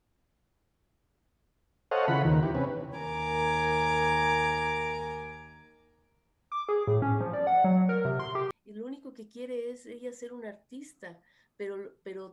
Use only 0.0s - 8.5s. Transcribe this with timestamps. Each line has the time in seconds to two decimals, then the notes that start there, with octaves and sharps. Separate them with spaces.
1.91 A4 C5 C#5 D#5 F5 F#5
2.08 C#3 E3 F4 F#5 B5
2.25 D#2 D#3
2.43 E3 G4
2.55 C3 C#4 B4
2.95 D#2 A#4 G#5 A#5 D6
6.52 D6
6.69 G#4
6.87 A2
7.02 C#4
7.20 F3
7.34 D5
7.47 F#5
7.64 F#3
7.89 A#4
8.05 C3
8.19 C6
8.35 G4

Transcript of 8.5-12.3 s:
y lo único que quiere es ella ser una artista, pero, pero